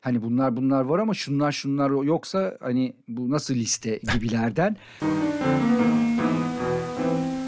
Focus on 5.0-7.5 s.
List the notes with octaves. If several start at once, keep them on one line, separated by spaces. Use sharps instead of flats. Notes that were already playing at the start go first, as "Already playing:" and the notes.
G2 D#3 D#4
D4
F2 D3 C4
A#3
B3
G#2 D#3 A#3
G#2 E3 B3
E2 B2
G#2 E3 C4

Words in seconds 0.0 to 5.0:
Hani bunlar bunlar var ama şunlar şunlar yoksa hani bu nasıl liste gibilerden.